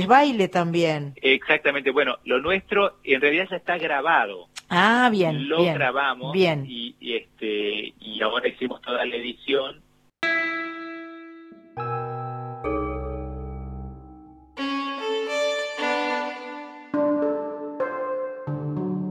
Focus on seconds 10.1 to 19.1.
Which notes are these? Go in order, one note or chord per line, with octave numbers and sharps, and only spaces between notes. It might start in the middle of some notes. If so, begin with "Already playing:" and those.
E4
B2 A#4 G5 G#5 E6
C2 D#4 G#4 A4 C#5
C#4
A4
D5
B3 D4
D4
A4
C5
D3
F#3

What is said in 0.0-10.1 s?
es baile también. Exactamente, bueno, lo nuestro en realidad ya está grabado. Ah, bien, lo bien. grabamos Bien. Y, y, este y ahora hicimos toda la edición